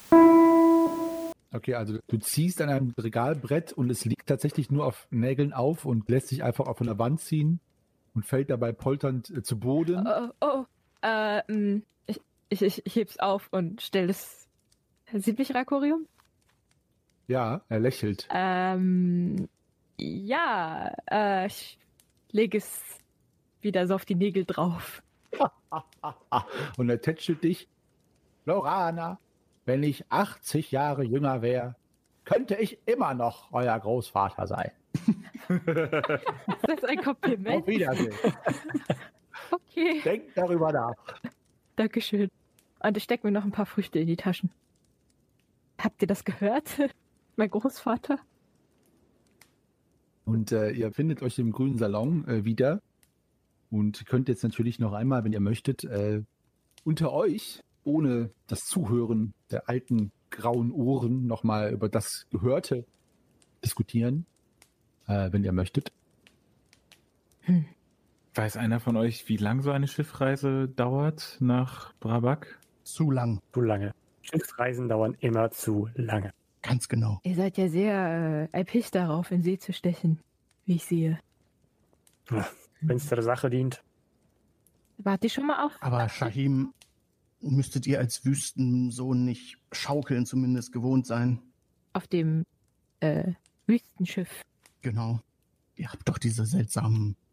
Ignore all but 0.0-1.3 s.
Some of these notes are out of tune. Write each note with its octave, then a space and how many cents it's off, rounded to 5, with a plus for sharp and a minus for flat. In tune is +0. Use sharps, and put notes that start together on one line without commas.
E4 +5